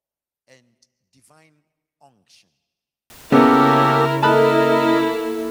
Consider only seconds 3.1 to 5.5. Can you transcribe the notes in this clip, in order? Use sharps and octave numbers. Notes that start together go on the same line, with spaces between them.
C#3 A#3 B3 C#4 E4 G4 A4 A#4
A#3 E4 A4 A#4 D#5 A5 B5 F#6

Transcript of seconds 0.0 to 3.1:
and divine unction.